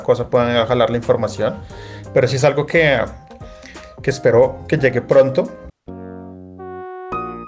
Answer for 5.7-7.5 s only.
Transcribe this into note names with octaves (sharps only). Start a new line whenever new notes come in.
F#2 A#3
F#4
A#1 A#2 D#6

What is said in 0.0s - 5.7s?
cosa puedan jalar la información. Pero sí es algo que, que espero que llegue pronto.